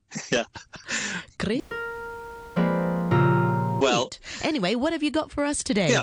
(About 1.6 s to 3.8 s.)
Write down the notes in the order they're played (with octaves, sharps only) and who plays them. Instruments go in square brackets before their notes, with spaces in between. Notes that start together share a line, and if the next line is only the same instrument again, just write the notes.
[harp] A#4
F3 G#3 A#3 C4 B4 D5
A#2 C#3 F4 G4 A#5 E6